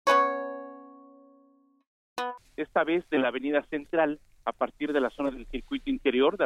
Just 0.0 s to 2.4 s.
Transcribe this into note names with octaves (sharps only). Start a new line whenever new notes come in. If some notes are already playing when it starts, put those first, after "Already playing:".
B3 C#4 B4 C#5
B3